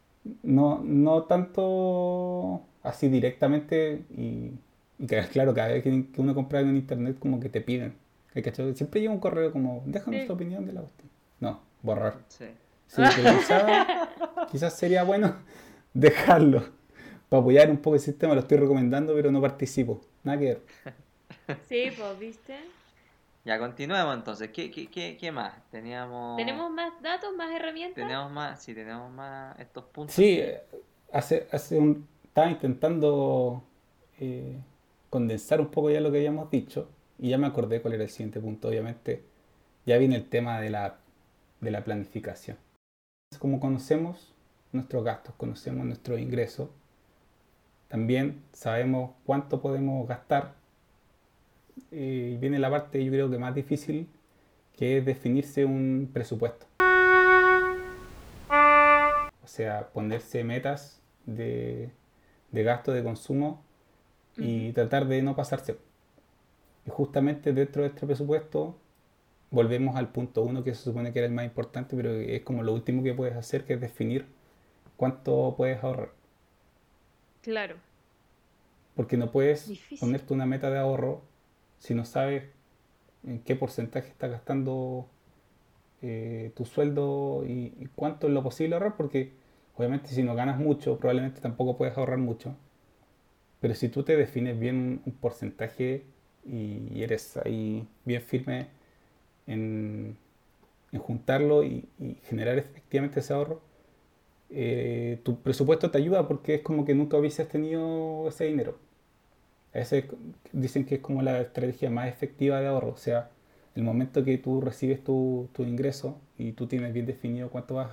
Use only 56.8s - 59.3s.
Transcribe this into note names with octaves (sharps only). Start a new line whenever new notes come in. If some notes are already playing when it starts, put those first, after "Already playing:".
Already playing: F#4
D4